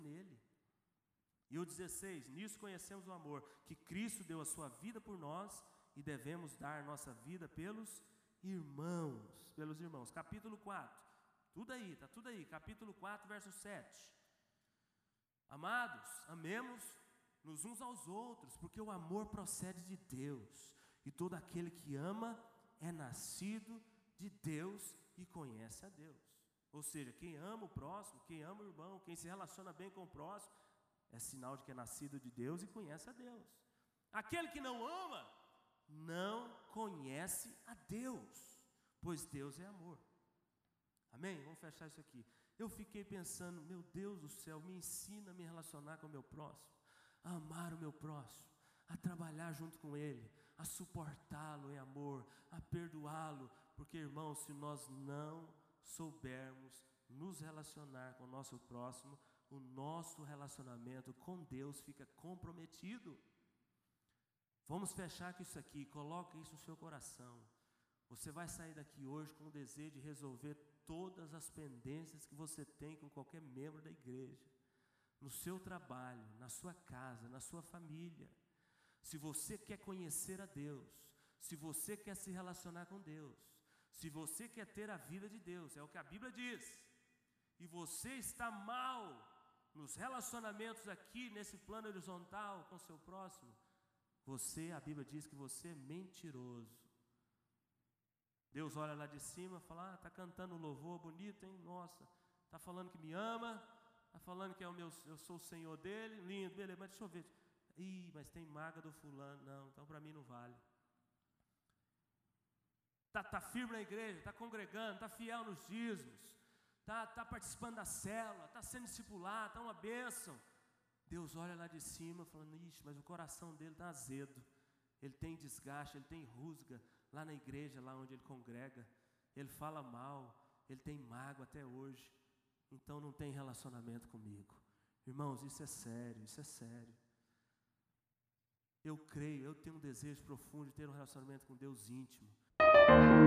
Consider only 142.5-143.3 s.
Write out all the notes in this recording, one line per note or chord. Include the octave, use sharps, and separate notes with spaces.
D#5
D5
D#2 C5
D#3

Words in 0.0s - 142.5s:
nele. E o 16: Nisso conhecemos o amor, que Cristo deu a sua vida por nós e devemos dar nossa vida pelos irmãos. Pelos irmãos. Capítulo 4. Tudo aí, está tudo aí. Capítulo 4, verso 7. Amados, amemos nos uns aos outros, porque o amor procede de Deus. E todo aquele que ama é nascido de Deus e conhece a Deus. Ou seja, quem ama o próximo, quem ama o irmão, quem se relaciona bem com o próximo, é sinal de que é nascido de Deus e conhece a Deus. Aquele que não ama, não conhece a Deus, pois Deus é amor. Amém? Vamos fechar isso aqui. Eu fiquei pensando, meu Deus do céu, me ensina a me relacionar com o meu próximo, a amar o meu próximo, a trabalhar junto com ele, a suportá-lo em amor, a perdoá-lo, porque irmãos, se nós não soubermos nos relacionar com o nosso próximo, o nosso relacionamento com Deus fica comprometido. Vamos fechar com isso aqui, coloque isso no seu coração. Você vai sair daqui hoje com o desejo de resolver todas as pendências que você tem com qualquer membro da igreja, no seu trabalho, na sua casa, na sua família. Se você quer conhecer a Deus, se você quer se relacionar com Deus, se você quer ter a vida de Deus, é o que a Bíblia diz, e você está mal nos relacionamentos aqui, nesse plano horizontal com seu próximo, você, a Bíblia diz que você é mentiroso. Deus olha lá de cima fala: Ah, está cantando louvor bonito, hein? Nossa, está falando que me ama, está falando que é o meu, eu sou o Senhor dele, lindo, beleza, mas deixa eu ver. Ih, mas tem maga do fulano. Não, então para mim não vale. Está tá firme na igreja, está congregando, está fiel nos dízimos, está tá participando da célula, está sendo discipulado, está uma bênção. Deus olha lá de cima falando, ixi, mas o coração dele está azedo. Ele tem desgaste, ele tem rusga lá na igreja, lá onde ele congrega. Ele fala mal, ele tem mágoa até hoje. Então não tem relacionamento comigo. Irmãos, isso é sério, isso é sério. Eu creio, eu tenho um desejo profundo de ter um relacionamento com Deus íntimo.